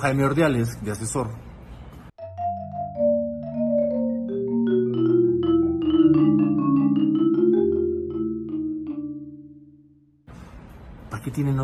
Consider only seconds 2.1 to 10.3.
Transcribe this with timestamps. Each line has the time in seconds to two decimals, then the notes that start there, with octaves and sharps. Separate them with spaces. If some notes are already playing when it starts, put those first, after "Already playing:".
2.18 F#2 E5
2.38 G3 F5
2.57 D3 E5
2.72 F5
2.76 D2 E5
2.95 A#3 D5
3.14 D2
3.33 D3
3.43 E5
3.52 A#3 D#5
3.66 D5
3.72 D2
3.78 C#5
3.91 A#3 C5
4.10 G3
4.29 B2 G4
4.48 A#3
4.67 B2 F#4
4.86 B2
4.94 E4
5.05 G3 F4
5.24 E2
5.43 F3 E4
5.63 D#2
5.81 F3 D#4
5.90 E4
5.99 D3 D#4
6.14 D4
6.20 G#3 D#4
6.39 F3 D4
6.58 D3 C#4
6.77 G#3 D4
6.96 C#3 D#4
7.15 A3 E4
7.34 A3 F4
7.53 E2 G4
7.72 E2 F4
7.92 C#3
8.10 A3 E4
8.30 C#3
8.49 D#2 D#4
8.68 C#3
8.87 C#3 D4